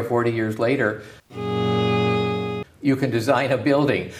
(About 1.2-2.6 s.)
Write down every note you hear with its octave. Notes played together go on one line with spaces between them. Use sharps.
F#2 A#2 G#4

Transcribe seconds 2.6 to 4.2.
you can design a building.